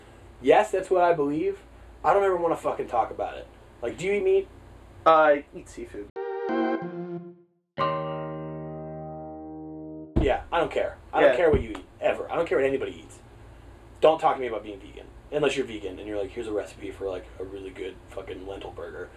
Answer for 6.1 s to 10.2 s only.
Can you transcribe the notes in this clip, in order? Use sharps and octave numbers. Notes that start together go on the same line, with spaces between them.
G4 A#4
A#3 E4 F#4 C5 G5
F3
D#2 D#3 C#5 C6 D6